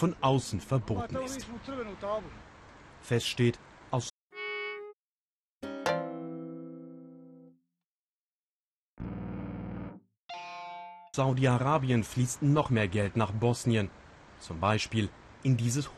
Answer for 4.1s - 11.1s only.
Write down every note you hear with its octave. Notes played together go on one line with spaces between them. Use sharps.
F#4 G#4
G3 C#4 D#4
E3 F3 C4 D5
A#1 G2
F5 A5